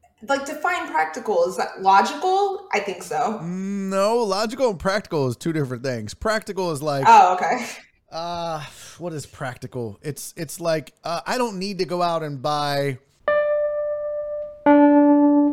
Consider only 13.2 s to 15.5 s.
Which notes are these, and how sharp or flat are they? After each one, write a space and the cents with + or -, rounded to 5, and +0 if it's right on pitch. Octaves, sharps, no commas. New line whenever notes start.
D5 +15
D4 -20